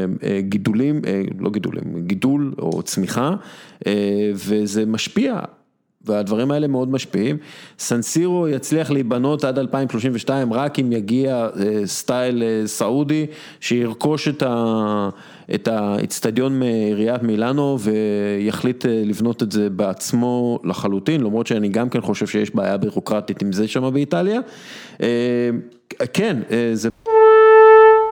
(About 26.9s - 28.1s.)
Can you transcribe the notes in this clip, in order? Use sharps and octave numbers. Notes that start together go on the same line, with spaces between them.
A4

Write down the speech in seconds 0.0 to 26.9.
גידולים, לא גידולים, גידול או צמיחה, וזה משפיע. והדברים האלה מאוד משפיעים. סנסירו יצליח להיבנות עד 2032 רק אם יגיע אה, סטייל אה, סעודי שירכוש את ה- את האיצטדיון מעיריית מילאנו ויחליט אה, לבנות את זה בעצמו לחלוטין, למרות שאני גם כן חושב שיש בעיה בירוקרטית עם זה שם באיטליה. אה, כן, אה, זה